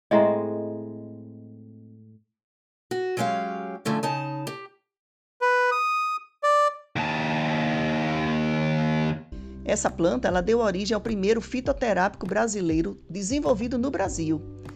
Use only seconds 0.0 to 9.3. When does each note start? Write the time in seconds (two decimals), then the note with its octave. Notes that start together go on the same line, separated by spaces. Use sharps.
0.11 A2 G#3 C4 D#5 E5 A#5
2.91 F#4
3.17 F#3 G#3 C#4 G4 F5
3.85 D3 F3 A3 C#4
4.03 C#3 D#4 A5
4.47 G4
5.41 B4
5.71 D#6
6.43 D5
6.96 D#2 A5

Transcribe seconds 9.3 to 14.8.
Essa planta ela deu origem ao primeiro fitoterápico brasileiro desenvolvido no Brasil